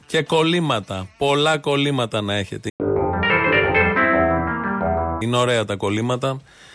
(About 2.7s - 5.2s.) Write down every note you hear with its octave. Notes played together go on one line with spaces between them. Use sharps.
G1
F2
G3
A#4
E3 A4 C5
G1 C5
A#4 D5
F2
A4 C5
G3
G3 C4 E4
E2
E3
A#3
G3
E2
E3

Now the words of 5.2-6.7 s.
Είναι ωραία τα κολλήματα.